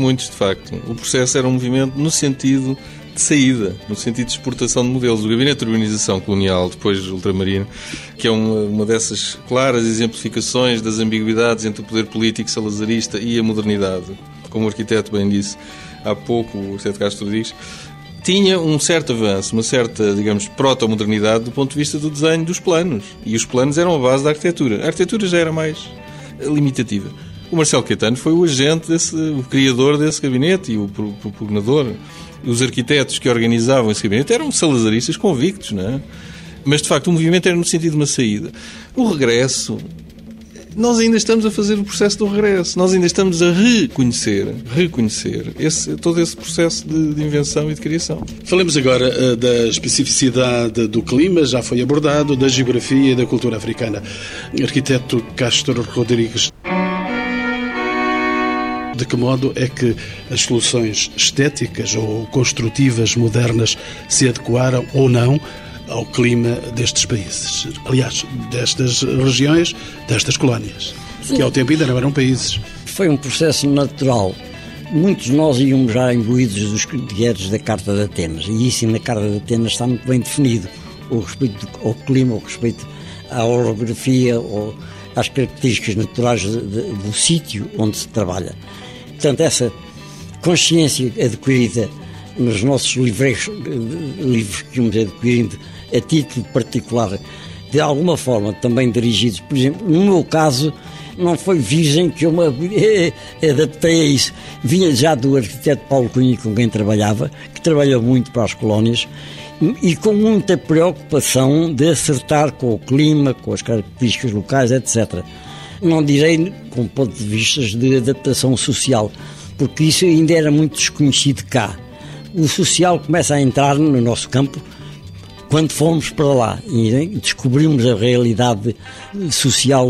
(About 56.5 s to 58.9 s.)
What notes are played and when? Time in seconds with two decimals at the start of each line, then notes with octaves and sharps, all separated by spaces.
56.64 F#3 D4
57.06 B3 A#4
57.73 B3 D#4 F#4